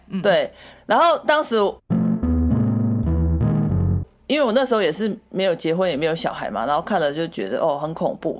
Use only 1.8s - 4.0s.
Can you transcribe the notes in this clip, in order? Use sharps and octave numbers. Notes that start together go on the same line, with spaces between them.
B2 F3 A3
D#2 B3
A2 C3 G#3 A#3
D#2 E3
A#2 D#3 G#3
F#1 F#2 C#3 F3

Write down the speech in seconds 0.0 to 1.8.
嗯，对。然后当时